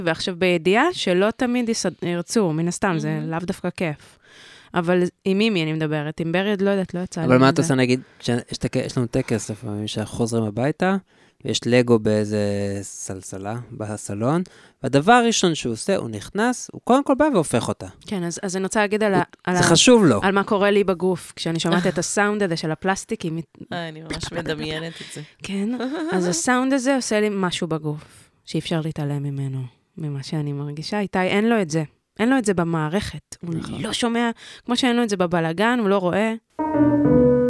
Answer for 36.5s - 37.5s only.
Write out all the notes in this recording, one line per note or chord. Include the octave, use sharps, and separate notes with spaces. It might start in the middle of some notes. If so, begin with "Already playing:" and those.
D#4
B2 D4
D4
C#2 B3